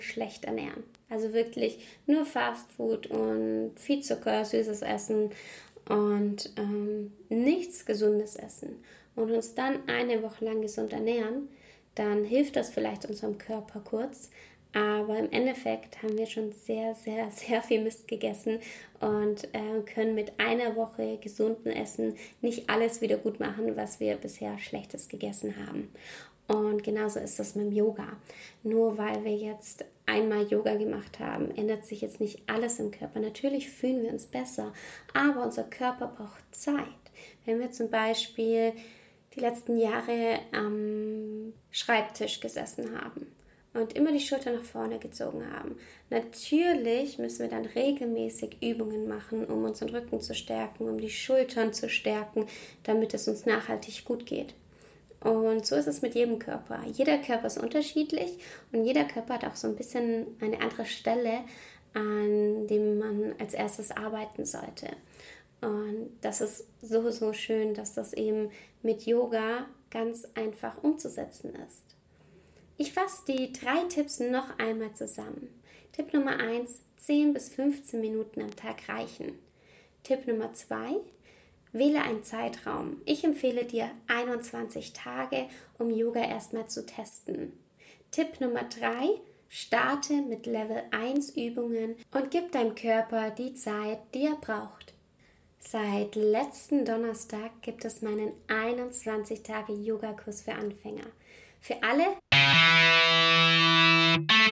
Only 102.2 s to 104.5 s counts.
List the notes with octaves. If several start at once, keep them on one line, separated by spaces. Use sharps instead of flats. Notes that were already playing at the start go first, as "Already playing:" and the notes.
C#3
E3
A3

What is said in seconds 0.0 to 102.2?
schlecht ernähren. Also wirklich nur Fast Food und viel Zucker, süßes Essen und ähm, nichts Gesundes essen und uns dann eine Woche lang gesund ernähren, dann hilft das vielleicht unserem Körper kurz, aber im Endeffekt haben wir schon sehr, sehr, sehr viel Mist gegessen und äh, können mit einer Woche gesunden Essen nicht alles wieder gut machen, was wir bisher Schlechtes gegessen haben. Und genauso ist das mit dem Yoga. Nur weil wir jetzt einmal Yoga gemacht haben, ändert sich jetzt nicht alles im Körper. Natürlich fühlen wir uns besser, aber unser Körper braucht Zeit. Wenn wir zum Beispiel die letzten Jahre am Schreibtisch gesessen haben und immer die Schulter nach vorne gezogen haben. Natürlich müssen wir dann regelmäßig Übungen machen, um unseren Rücken zu stärken, um die Schultern zu stärken, damit es uns nachhaltig gut geht. Und so ist es mit jedem Körper. Jeder Körper ist unterschiedlich und jeder Körper hat auch so ein bisschen eine andere Stelle, an dem man als erstes arbeiten sollte. Und das ist so, so schön, dass das eben mit Yoga ganz einfach umzusetzen ist. Ich fasse die drei Tipps noch einmal zusammen. Tipp Nummer 1, 10 bis 15 Minuten am Tag reichen. Tipp Nummer 2, wähle einen Zeitraum. Ich empfehle dir 21 Tage, um Yoga erstmal zu testen. Tipp Nummer 3, starte mit Level 1 Übungen und gib deinem Körper die Zeit, die er braucht. Seit letzten Donnerstag gibt es meinen 21 Tage Yoga-Kurs für Anfänger. Für alle,